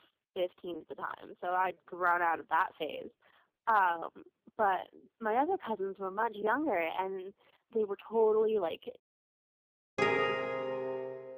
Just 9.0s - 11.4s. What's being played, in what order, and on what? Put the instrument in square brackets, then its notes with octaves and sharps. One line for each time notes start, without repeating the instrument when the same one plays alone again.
[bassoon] C3 [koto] G#4 A#4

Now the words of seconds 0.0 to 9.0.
15 at the time, so I'd grown out of that phase. Um, but my other cousins were much younger, and they were totally like